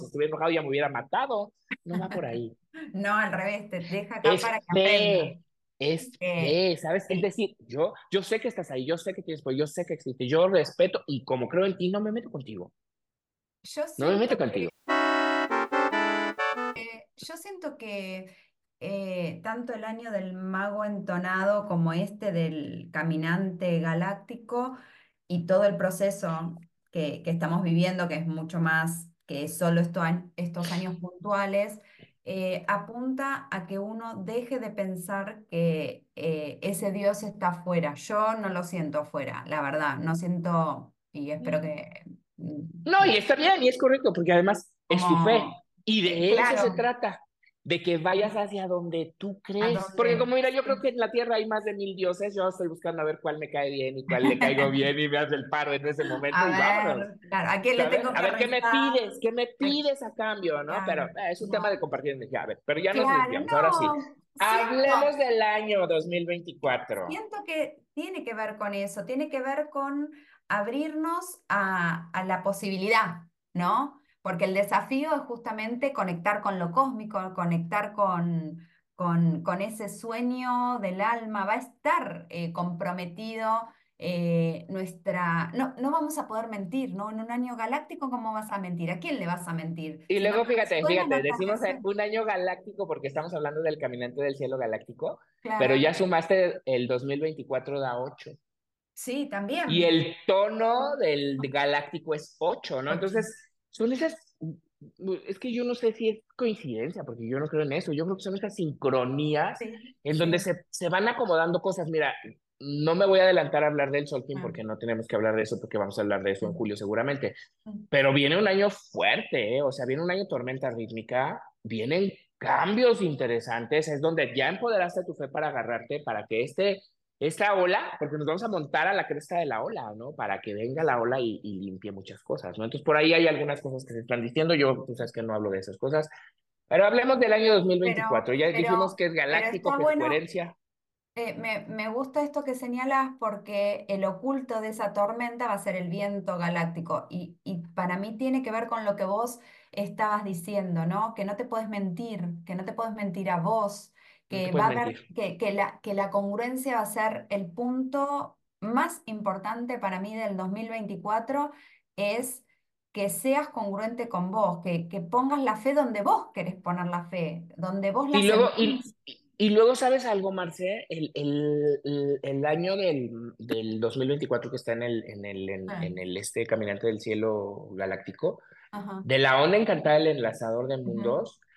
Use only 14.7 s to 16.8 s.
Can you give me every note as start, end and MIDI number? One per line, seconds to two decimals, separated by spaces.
14.89 15.44 61
14.89 15.44 63
14.89 15.44 66
14.89 15.44 76
14.89 15.44 83
15.50 15.63 58
15.50 15.63 61
15.50 15.63 65
15.50 15.63 67
15.50 15.63 69
15.50 15.63 70
15.72 15.87 61
15.72 15.87 62
15.72 15.87 67
15.72 15.87 69
15.72 15.87 72
15.92 16.29 56
15.92 16.29 62
15.92 16.29 64
15.92 16.29 69
15.92 16.29 74
15.92 16.29 83
16.39 16.52 69
16.39 16.52 73
16.39 16.52 74
16.39 16.52 78
16.56 16.70 59
16.56 16.70 69